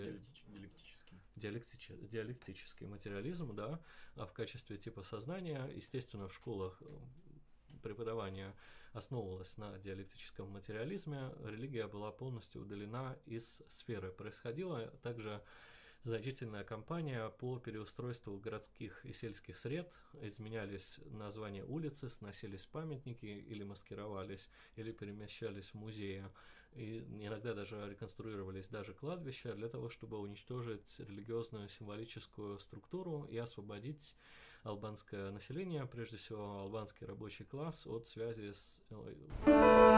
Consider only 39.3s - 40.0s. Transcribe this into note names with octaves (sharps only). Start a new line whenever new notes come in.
A3 D4
B4
B4